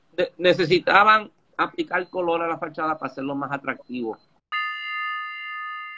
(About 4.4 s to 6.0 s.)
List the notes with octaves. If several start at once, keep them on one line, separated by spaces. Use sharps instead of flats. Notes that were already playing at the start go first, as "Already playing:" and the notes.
D#6 A6 C7 F7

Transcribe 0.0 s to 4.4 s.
ne- necesitaban aplicar color a la fachada para hacerlo más atractivo